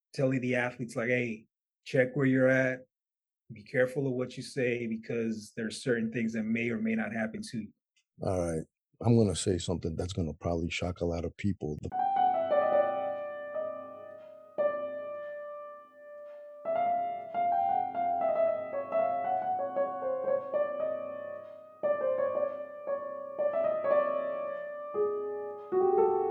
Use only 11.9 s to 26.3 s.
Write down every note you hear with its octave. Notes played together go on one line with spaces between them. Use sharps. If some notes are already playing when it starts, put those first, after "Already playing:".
F#5
G5
F#5
E5
D5
D#5
D5
D#5
D5
E5
F5
E5
F5
G5
F#5
F5
E5
D#5
E5
D#5
C#5
E5
F5
F#5
F#5
C#5
C#5
C5
C5
C#5
D5
D#5
D5
C5
C#5
D5
C#5
D5
E5
D#5
C#5
D5
G#4
F#4
G4
G#4
A4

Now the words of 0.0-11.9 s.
telling the athletes, like, hey, check where you're at, be careful of what you say because there's certain things that may or may not happen to you. All right. I'm going to say something that's going to probably shock a lot of people, the